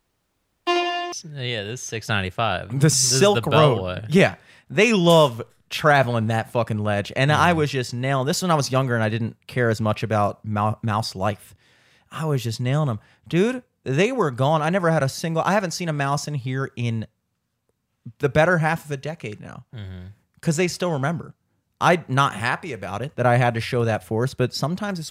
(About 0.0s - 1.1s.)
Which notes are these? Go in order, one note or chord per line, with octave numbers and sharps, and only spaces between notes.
F4